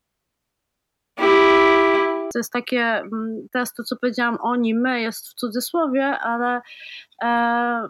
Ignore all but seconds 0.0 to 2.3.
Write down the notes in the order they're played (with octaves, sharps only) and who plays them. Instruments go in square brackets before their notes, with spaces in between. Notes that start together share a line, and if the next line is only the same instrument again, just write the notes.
[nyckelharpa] E4 G4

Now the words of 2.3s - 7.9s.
To jest takie, mm, teraz to co powiedziałam, oni, my jest w cudzysłowie, ale, e,